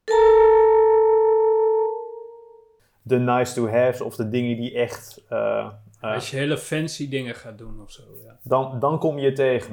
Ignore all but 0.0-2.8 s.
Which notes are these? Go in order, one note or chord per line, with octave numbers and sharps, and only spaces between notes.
A4 A#4 A5 A#5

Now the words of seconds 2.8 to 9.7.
de nice to haves of de dingen die echt uh, als je hele fancy dingen gaat doen of zo, ja. Dan, dan kom je tegen.